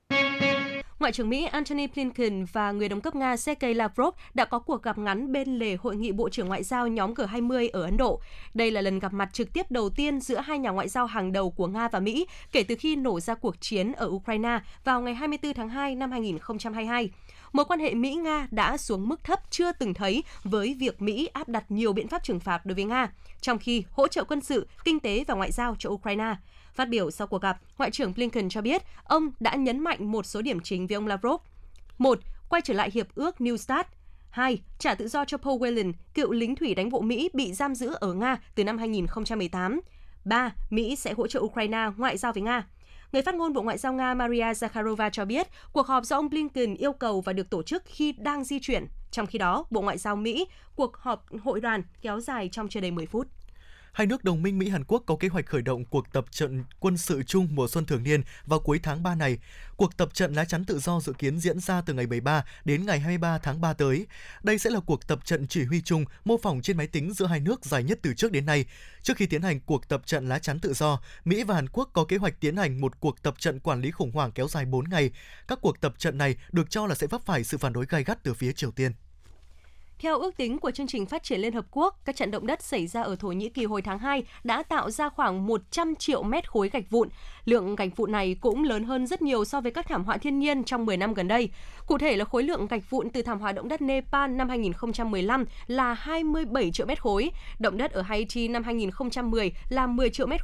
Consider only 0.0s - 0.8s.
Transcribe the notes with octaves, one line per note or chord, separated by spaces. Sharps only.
C#4
C#4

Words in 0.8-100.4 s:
Ngoại trưởng Mỹ Antony Blinken và người đồng cấp Nga Sergei Lavrov đã có cuộc gặp ngắn bên lề hội nghị Bộ trưởng Ngoại giao nhóm G20 ở Ấn Độ. Đây là lần gặp mặt trực tiếp đầu tiên giữa hai nhà ngoại giao hàng đầu của Nga và Mỹ kể từ khi nổ ra cuộc chiến ở Ukraine vào ngày 24 tháng 2 năm 2022 mối quan hệ Mỹ-Nga đã xuống mức thấp chưa từng thấy với việc Mỹ áp đặt nhiều biện pháp trừng phạt đối với Nga, trong khi hỗ trợ quân sự, kinh tế và ngoại giao cho Ukraine. Phát biểu sau cuộc gặp, Ngoại trưởng Blinken cho biết ông đã nhấn mạnh một số điểm chính với ông Lavrov. Một, quay trở lại hiệp ước New START. 2. Trả tự do cho Paul Whelan, cựu lính thủy đánh bộ Mỹ bị giam giữ ở Nga từ năm 2018. 3. Mỹ sẽ hỗ trợ Ukraine ngoại giao với Nga. Người phát ngôn Bộ Ngoại giao Nga Maria Zakharova cho biết cuộc họp do ông Blinken yêu cầu và được tổ chức khi đang di chuyển. Trong khi đó, Bộ Ngoại giao Mỹ, cuộc họp hội đoàn kéo dài trong chưa đầy 10 phút. Hai nước đồng minh Mỹ-Hàn Quốc có kế hoạch khởi động cuộc tập trận quân sự chung mùa xuân thường niên vào cuối tháng 3 này. Cuộc tập trận lá chắn tự do dự kiến diễn ra từ ngày 13 đến ngày 23 tháng 3 tới. Đây sẽ là cuộc tập trận chỉ huy chung mô phỏng trên máy tính giữa hai nước dài nhất từ trước đến nay. Trước khi tiến hành cuộc tập trận lá chắn tự do, Mỹ và Hàn Quốc có kế hoạch tiến hành một cuộc tập trận quản lý khủng hoảng kéo dài 4 ngày. Các cuộc tập trận này được cho là sẽ vấp phải sự phản đối gay gắt từ phía Triều Tiên. Theo ước tính của chương trình phát triển Liên Hợp Quốc, các trận động đất xảy ra ở Thổ Nhĩ Kỳ hồi tháng 2 đã tạo ra khoảng 100 triệu mét khối gạch vụn. Lượng gạch vụn này cũng lớn hơn rất nhiều so với các thảm họa thiên nhiên trong 10 năm gần đây. Cụ thể là khối lượng gạch vụn từ thảm họa động đất Nepal năm 2015 là 27 triệu mét khối, động đất ở Haiti năm 2010 là 10 triệu mét